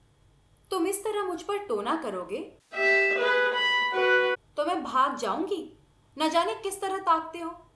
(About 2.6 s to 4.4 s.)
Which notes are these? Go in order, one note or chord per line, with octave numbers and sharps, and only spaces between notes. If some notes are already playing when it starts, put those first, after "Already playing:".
G4 E5
G#4 B4
B5
F#4 B4